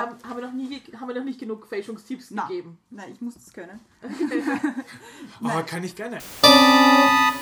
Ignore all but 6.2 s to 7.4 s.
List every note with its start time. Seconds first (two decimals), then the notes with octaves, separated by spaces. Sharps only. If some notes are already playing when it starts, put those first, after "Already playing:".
6.44 C4 C#4 D5 A5 B5 D#6